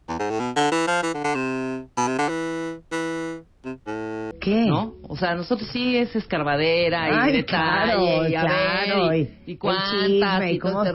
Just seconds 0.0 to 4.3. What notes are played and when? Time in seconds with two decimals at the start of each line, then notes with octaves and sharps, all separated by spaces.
0.08 E2
0.19 G#2
0.30 A2
0.40 B2
0.56 D3
0.72 E3
0.87 F3
1.03 E3
1.14 D3
1.24 D3
1.35 C3
1.97 B2
2.07 C3
2.18 D3
2.29 E3
2.92 E3
3.65 C3
3.87 A2